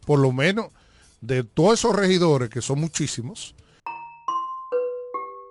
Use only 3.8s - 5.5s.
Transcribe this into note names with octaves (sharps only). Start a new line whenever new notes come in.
A#5
C6
B4
G4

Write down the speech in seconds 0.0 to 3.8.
por lo menos de todos esos regidores, que son muchísimos,